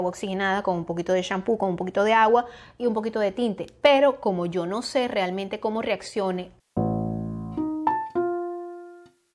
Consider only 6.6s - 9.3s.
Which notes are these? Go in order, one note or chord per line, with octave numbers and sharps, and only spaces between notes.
A1
D#4
A5
F4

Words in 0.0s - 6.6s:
agua oxigenada con un poquito de shampoo, con un poquito de agua y un poquito de tinte. Pero como yo no sé realmente cómo reaccione